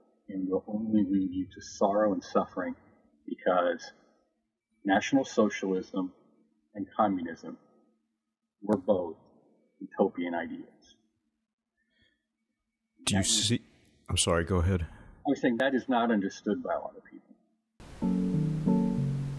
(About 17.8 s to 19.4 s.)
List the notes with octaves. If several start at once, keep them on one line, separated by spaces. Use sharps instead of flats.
F#3 A#3 C#4 A4
D#3
F#3 A#3 C#4 A4
C#3